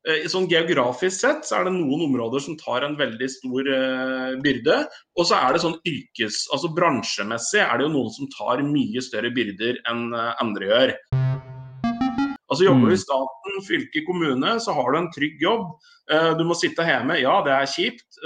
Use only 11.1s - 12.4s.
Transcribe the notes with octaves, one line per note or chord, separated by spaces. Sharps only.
C3
A#3
C4
C#4